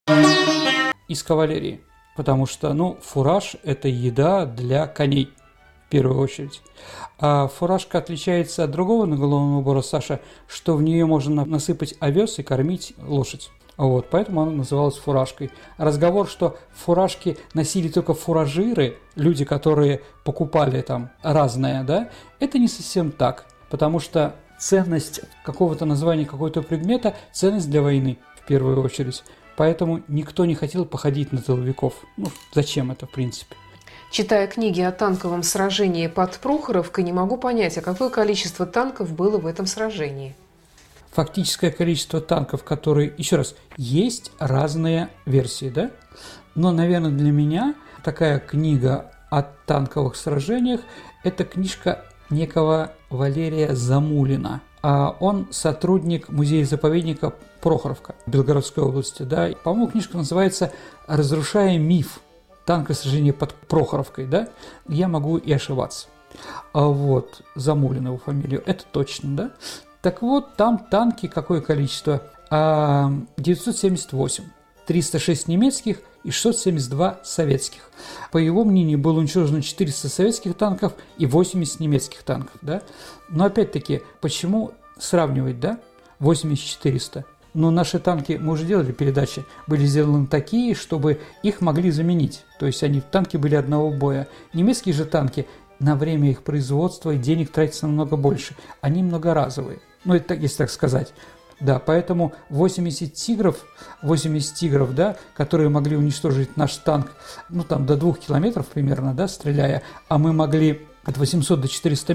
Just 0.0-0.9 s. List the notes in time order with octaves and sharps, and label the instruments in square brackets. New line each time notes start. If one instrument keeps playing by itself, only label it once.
[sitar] D3
F#4
D#4
C4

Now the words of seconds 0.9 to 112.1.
из кавалерии, потому что, ну, фураж– это еда для коней– первую очередь. А фуражка отличается от другого наголовного убора Саша, что в нее можно насыпать овес и кормить лошадь. Вот, поэтому она называлась фуражкой. Разговор, что фуражки носили только фуражиры, люди, которые покупали там разное, да, это не совсем так, потому что ценность какого-то названия какого-то предмета– ценность для войны в первую очередь. Поэтому никто не хотел походить на тыловиков. Ну, зачем это, в принципе? Читая книги о танковом сражении под Прохоровкой, не могу понять, а какое количество танков было в этом сражении. Фактическое количество танков, которые, еще раз, есть разные версии, да? Но, наверное, для меня такая книга о танковых сражениях– это книжка некого Валерия Замулина. А он сотрудник музея-заповедника Прохоровка Белгородской области. Да? По-моему, книжка называется «Разрушая миф танковое сражение под Прохоровкой, да, я могу и ошибаться. А вот, Замулин его фамилию, это точно, да. Так вот, там танки какое количество? 978. А, 306 немецких и 672 советских. По его мнению, было уничтожено 400 советских танков и 80 немецких танков. Да? Но опять-таки, почему сравнивать, да? 80-400. Но наши танки, мы уже делали передачи, были сделаны такие, чтобы их могли заменить. То есть они танки были одного боя. Немецкие же танки на время их производства и денег тратится намного больше. Они многоразовые. Ну, это, если так сказать. Да, поэтому 80 тигров, 80 тигров, да, которые могли уничтожить наш танк, ну, там, до двух километров примерно, да, стреляя, а мы могли от 800 до 400